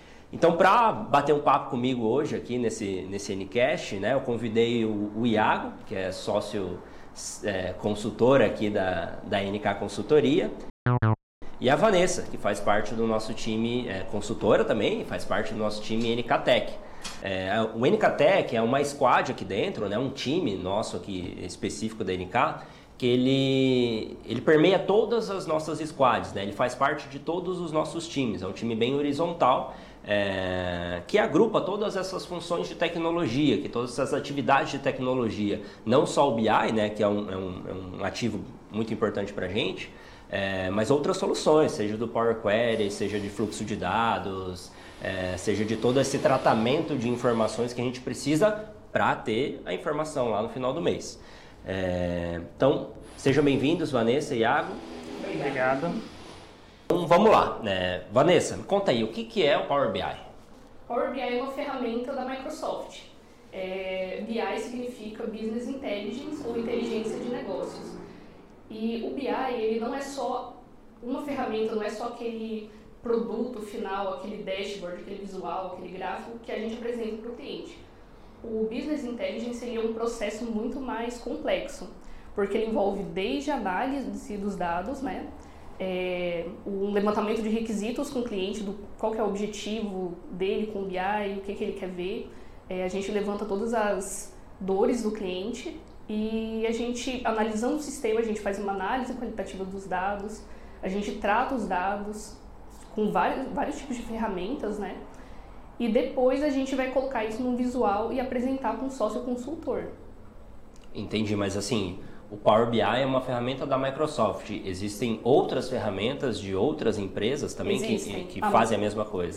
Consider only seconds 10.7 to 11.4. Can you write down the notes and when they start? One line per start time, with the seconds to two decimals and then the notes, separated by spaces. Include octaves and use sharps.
10.86 B2
11.02 A2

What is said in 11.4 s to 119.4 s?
e a Vanessa, que faz parte do nosso time, é, consultora também, faz parte do nosso time NK Tech. É, o NKTech é uma squad aqui dentro, né, um time nosso aqui específico da NK, que ele, ele permeia todas as nossas squads, né? ele faz parte de todos os nossos times, é um time bem horizontal, é, que agrupa todas essas funções de tecnologia, que todas essas atividades de tecnologia, não só o BI, né, que é um, é um, é um ativo muito importante para a gente, é, mas outras soluções, seja do Power Query, seja de fluxo de dados, é, seja de todo esse tratamento de informações que a gente precisa para ter a informação lá no final do mês. É, então, sejam bem-vindos, Vanessa e Iago. Obrigado. Então, vamos lá. Né? Vanessa, conta aí, o que, que é o Power BI? Power BI é uma ferramenta da Microsoft. É, BI significa Business Intelligence ou Inteligência de Negócios. E o BI, ele não é só uma ferramenta, não é só aquele produto final, aquele dashboard, aquele visual, aquele gráfico que a gente apresenta para o cliente. O Business Intelligence é um processo muito mais complexo, porque ele envolve desde a análise dos dados, né, é, um levantamento de requisitos com o cliente, do qual é o objetivo dele com o BI, o que, que ele quer ver. É, a gente levanta todas as dores do cliente e a gente, analisando o sistema, a gente faz uma análise qualitativa dos dados, a gente trata os dados, com vários, vários tipos de ferramentas, né? E depois a gente vai colocar isso num visual e apresentar para um sócio consultor. Entendi, mas assim, o Power BI é uma ferramenta da Microsoft. Existem outras ferramentas de outras empresas também existem. que, que a fazem a mesma coisa?